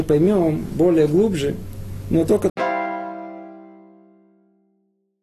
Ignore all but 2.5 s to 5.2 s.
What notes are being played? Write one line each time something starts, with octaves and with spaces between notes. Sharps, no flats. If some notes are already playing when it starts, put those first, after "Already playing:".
G3 E4 C5 F5